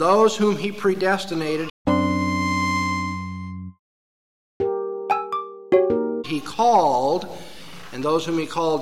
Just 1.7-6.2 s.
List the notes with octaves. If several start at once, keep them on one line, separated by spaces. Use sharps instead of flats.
F#2 C4 D4 C6
G4 A#4
G5 G#5 E6
D6
F#4 G4 C#5
A#3 D#4 A#4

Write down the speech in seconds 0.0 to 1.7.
those whom he predestinated,